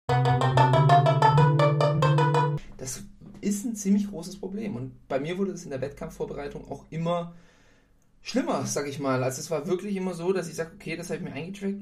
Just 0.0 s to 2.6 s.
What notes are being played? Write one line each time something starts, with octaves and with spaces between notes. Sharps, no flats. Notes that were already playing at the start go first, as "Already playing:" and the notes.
C3 B3
B3
B2
C4
C3
D4
D3 E4
F4
E4
A4
D3
E3 B4
D5
D5
E3
D3 C5
B4
B4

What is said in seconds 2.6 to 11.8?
das ist ein ziemlich großes Problem. Und bei mir wurde es in der Wettkampfvorbereitung auch immer schlimmer, sag ich mal. Also es war wirklich immer so, dass ich sage, okay, das habe ich mir eingetrackt